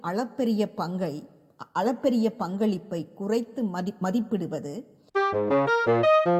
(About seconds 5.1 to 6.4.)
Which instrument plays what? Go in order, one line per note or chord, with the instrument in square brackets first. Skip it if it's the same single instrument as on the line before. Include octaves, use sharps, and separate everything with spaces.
[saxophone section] G4
G#2
C#3
A#4
A#2
D#5
F3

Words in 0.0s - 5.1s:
அளப்பெரிய பங்கை அளப்பெரிய பங்களிப்பை குறைத்து மதி மதிப்பிடுவது